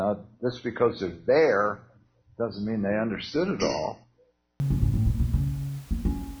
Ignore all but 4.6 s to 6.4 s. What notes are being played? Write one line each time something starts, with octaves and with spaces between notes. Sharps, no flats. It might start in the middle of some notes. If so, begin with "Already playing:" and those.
Already playing: C#3
F#2
G#2
A2
B2
B2
C#3
B3
C#4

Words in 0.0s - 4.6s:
Now, just because they're there doesn't mean they understood it all.